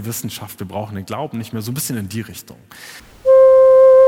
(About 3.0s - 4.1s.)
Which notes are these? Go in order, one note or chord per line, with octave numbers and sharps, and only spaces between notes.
C5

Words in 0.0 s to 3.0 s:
Wissenschaft, wir brauchen den Glauben nicht mehr, so ein bisschen in die Richtung.